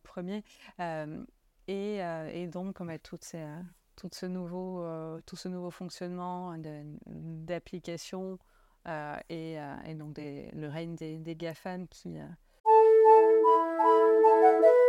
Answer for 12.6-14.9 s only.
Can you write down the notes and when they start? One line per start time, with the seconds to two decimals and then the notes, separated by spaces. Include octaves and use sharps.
12.66 A4 A5
13.05 E4 A5
13.43 E4 B5
13.78 A5
13.83 A4 B5
14.22 E4 A5
14.42 F#5
14.61 B4 E5